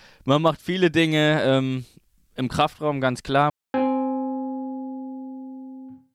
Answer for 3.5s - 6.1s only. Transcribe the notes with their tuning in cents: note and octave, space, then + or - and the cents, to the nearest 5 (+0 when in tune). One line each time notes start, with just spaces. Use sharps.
C4 +0 G#5 +0